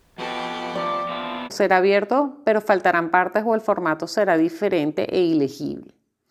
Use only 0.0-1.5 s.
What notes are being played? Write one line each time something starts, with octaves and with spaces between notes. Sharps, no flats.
B2 F3 B3 G4 A4 A5
C3 F3 D5
F3 B3 C4 E5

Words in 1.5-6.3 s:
será abierto, pero faltarán partes o el formato será diferente e ilegible.